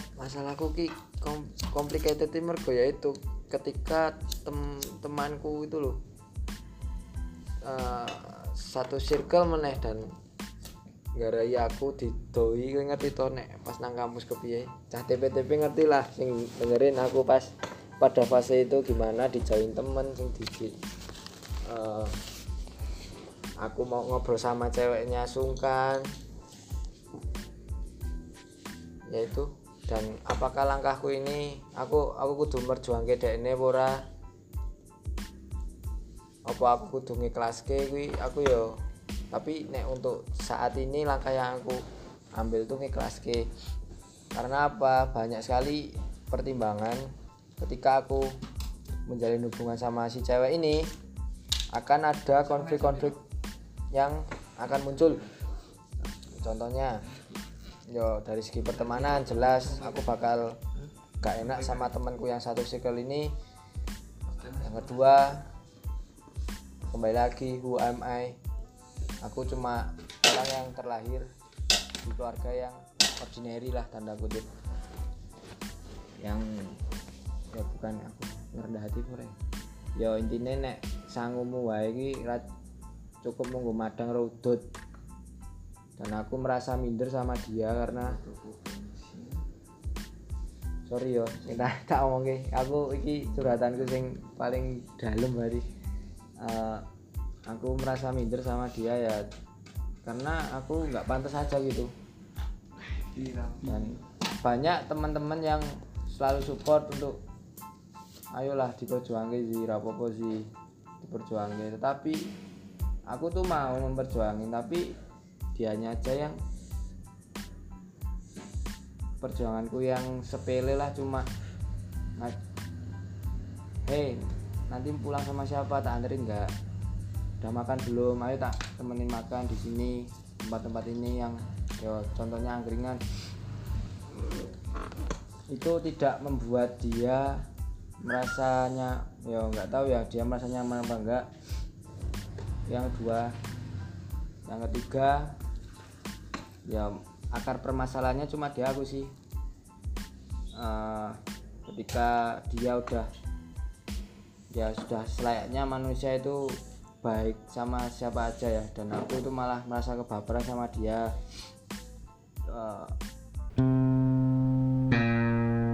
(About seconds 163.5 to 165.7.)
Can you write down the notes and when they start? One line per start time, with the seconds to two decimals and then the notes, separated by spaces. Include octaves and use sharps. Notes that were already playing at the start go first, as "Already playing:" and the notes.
163.58 C3
164.91 A#2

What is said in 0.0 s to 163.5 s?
masalahku ki kom complicated mergo ya itu ketika tem temanku itu loh eh, satu circle meneh dan garai aku didoi ngerti to nek pas nang kampus kepiye? Cah TP-TP ngerti lah sing dengerin aku pas pada fase itu gimana dijauhin temen sing di eh, aku mau ngobrol sama ceweknya sungkan. Yaitu dan apakah langkahku ini aku aku kudu merjuangke dekne apa ora? Apa aku kudu ngiklaske kuwi? Aku yo tapi nek untuk saat ini langkah yang aku ambil tuh ngiklaske. Karena apa? Banyak sekali pertimbangan ketika aku menjalin hubungan sama si cewek ini akan ada konflik-konflik yang akan muncul. Contohnya yo dari segi pertemanan jelas aku bakal gak enak sama temanku yang satu circle ini. Yang kedua kembali lagi who am I? Aku cuma orang yang terlahir di keluarga yang ordinary lah tanda kutip. Yang ya bukan aku ngerendah hati pure ya intinya nek sangumu wae iki cukup nunggu madang rudut dan aku merasa minder sama dia karena sorry yo sing tak tak omongke. Aku iki curhatanku sing paling dalam hari. Eh, aku merasa minder sama dia ya karena aku nggak pantas aja gitu. Dan banyak teman-teman yang selalu support untuk ayolah diperjuangin sih rapopo sih diperjuangin tetapi aku tuh mau memperjuangin tapi dianya aja yang perjuanganku yang sepele lah cuma hei nanti pulang sama siapa? Tak anterin nggak? Udah makan belum? Ayo tak temenin makan di sini tempat-tempat ini yang yo contohnya angkringan. Itu tidak membuat dia merasanya ya nggak tahu ya dia merasa nyaman apa enggak yang kedua yang ketiga ya akar permasalahannya cuma di aku sih. Eh, ketika dia udah ya sudah selayaknya manusia itu baik sama siapa aja ya dan aku itu malah merasa kebaperan sama dia. Eh,